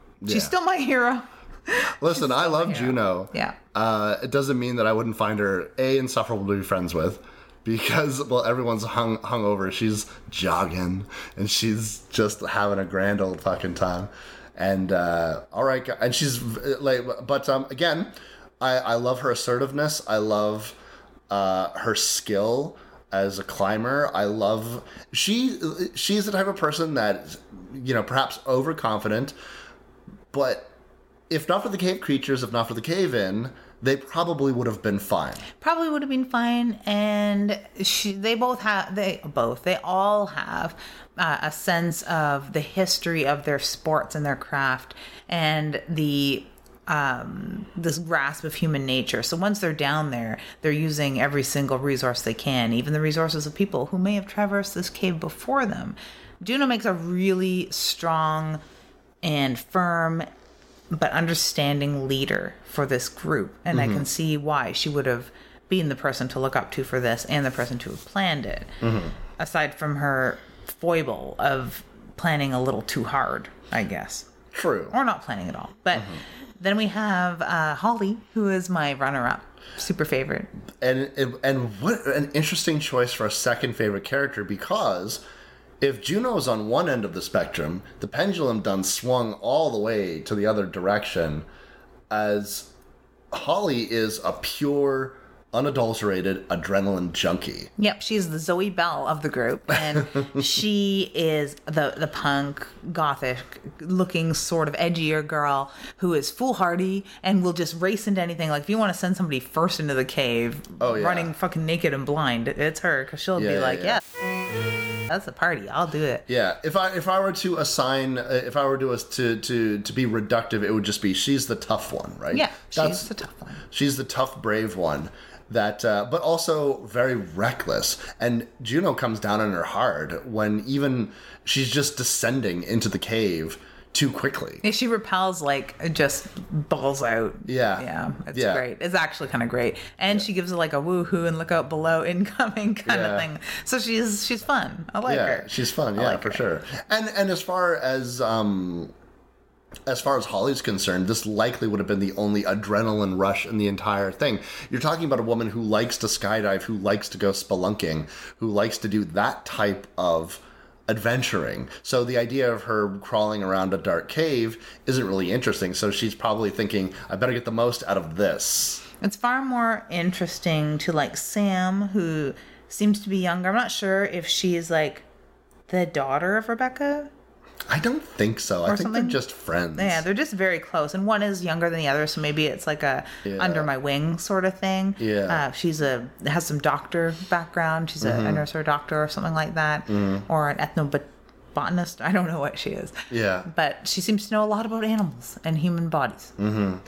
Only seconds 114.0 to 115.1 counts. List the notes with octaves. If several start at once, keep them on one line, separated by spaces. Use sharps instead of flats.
F#3 B4
A2 A#4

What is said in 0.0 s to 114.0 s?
Yeah. She's still my hero. Listen, I love. Juno. Yeah. Uh, it doesn't mean that I wouldn't find her a insufferable to be friends with, because well, everyone's hung hung over. She's jogging and she's just having a grand old fucking time. And uh, all right, and she's like, but um, again, I I love her assertiveness. I love uh, her skill as a climber. I love she she's the type of person that you know perhaps overconfident, but if not for the cave creatures, if not for the cave in, they probably would have been fine. Probably would have been fine. And she, they both have, they both, they all have uh, a sense of the history of their sports and their craft and the um, this grasp of human nature. So once they're down there, they're using every single resource they can, even the resources of people who may have traversed this cave before them. Juno makes a really strong and firm but understanding leader for this group. And I can mm-hmm. see why she would have been the person to look up to for this and the person to have planned it. Mm-hmm. Aside from her foible of planning a little too hard, I guess. True. Or not planning at all. But mm-hmm. then we have uh, Holly, who is my runner up, super favorite. And and what an interesting choice for a second favorite character because if Juno's on one end of the spectrum, the pendulum done swung all the way to the other direction as Holly is a pure unadulterated adrenaline junkie. Yep, she's the Zoe Bell of the group, and she is the the punk, gothic looking, sort of edgier girl who is foolhardy and will just race into anything. Like if you want to send somebody first into the cave, Oh, yeah. running fucking naked and blind, it's her because she'll Yeah, be yeah, like, yeah.